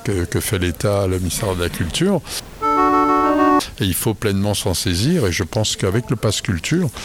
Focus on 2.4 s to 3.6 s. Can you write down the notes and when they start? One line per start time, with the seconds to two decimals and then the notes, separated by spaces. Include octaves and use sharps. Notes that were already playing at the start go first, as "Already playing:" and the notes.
2.62 D4 A4
2.77 F#4
2.92 A4
3.08 F#4
3.22 D4 D#4
3.38 F#4